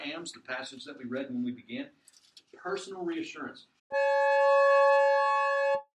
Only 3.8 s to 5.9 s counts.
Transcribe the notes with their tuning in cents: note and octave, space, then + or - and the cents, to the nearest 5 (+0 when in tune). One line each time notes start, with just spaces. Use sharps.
C#5 +0 A5 -45